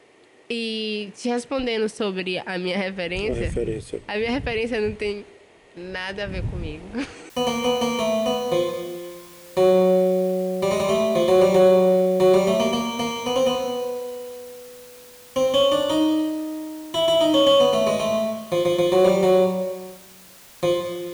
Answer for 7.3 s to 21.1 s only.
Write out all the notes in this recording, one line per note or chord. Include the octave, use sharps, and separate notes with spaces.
B3
A#3
B3
A#3
A3
B3
F3
F#3
G3
G#3
G3
A3
F3
F#3
G3
F#3
F#3
G3
A3
A#3
A#3
A#3
B3
C4
B3
C4
C#4
D4
D#4
E4
E4
D#4
C#4
C#4
B3
A3
G#3
A3
F3
F3
F3
F#3
G3
F#3
F3